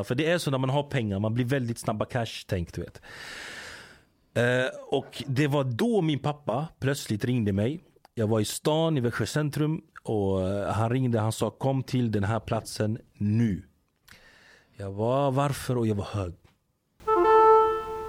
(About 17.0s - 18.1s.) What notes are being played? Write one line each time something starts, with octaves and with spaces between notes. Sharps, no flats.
A4
F4
A4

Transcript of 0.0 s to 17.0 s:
För det är så när man har pengar, man blir väldigt snabba cash tänk du vet. Eh, och det var då min pappa plötsligt ringde mig. Jag var i stan i Växjö centrum och eh, han ringde. Han sa kom till den här platsen nu. Jag var varför och jag var hög.